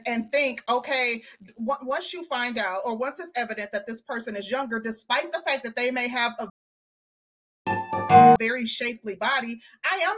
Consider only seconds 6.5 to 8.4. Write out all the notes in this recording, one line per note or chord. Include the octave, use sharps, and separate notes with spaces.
A5
D5
D#3 G#3 A#3 F#5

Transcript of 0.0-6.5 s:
and think. Okay, w- once you find out, or once it's evident that this person is younger, despite the fact that they may have a